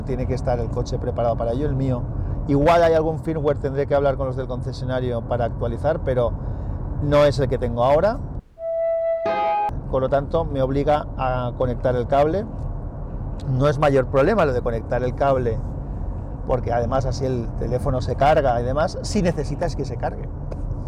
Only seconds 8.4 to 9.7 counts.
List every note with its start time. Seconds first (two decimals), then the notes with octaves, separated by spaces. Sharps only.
8.57 E5
9.26 G#4 C5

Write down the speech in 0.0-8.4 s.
tiene que estar el coche preparado para ello, el mío. Igual hay algún firmware, tendré que hablar con los del concesionario para actualizar, pero no es el que tengo ahora,